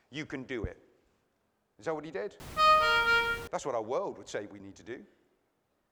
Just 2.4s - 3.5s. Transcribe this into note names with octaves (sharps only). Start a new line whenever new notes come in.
D#5
A#4
A#4